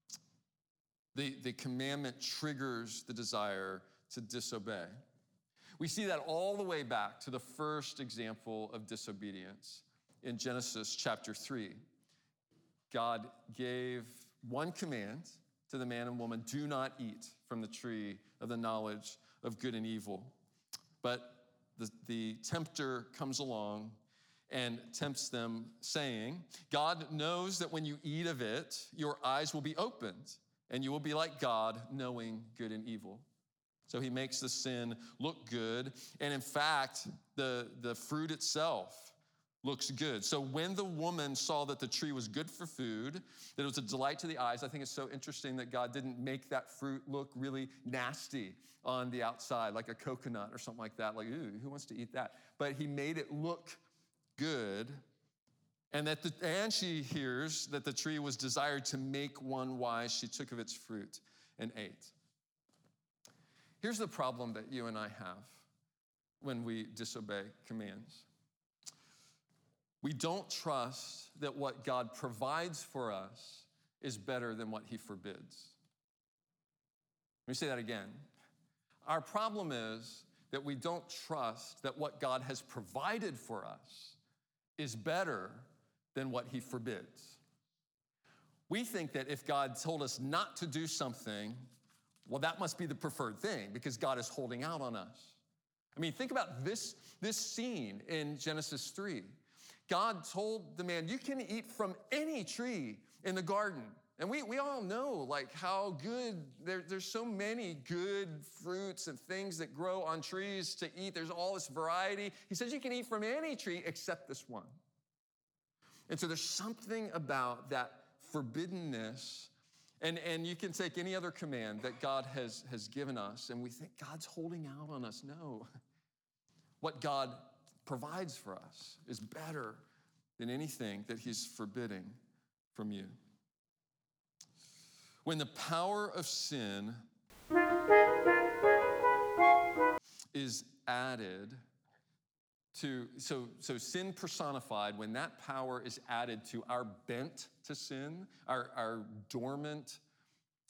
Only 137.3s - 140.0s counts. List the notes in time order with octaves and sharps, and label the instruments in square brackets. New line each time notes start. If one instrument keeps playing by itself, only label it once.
[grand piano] D#4 [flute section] F4
[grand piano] F4
[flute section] G#4 D#5 [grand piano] A#4
[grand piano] B4
[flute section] F4 [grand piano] A#4
[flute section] G#4 D#5 [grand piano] C#5
[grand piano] B4
[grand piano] G#4 [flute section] B4
[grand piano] F4 [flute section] F5 G#5 C#6
[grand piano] D#4 [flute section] B4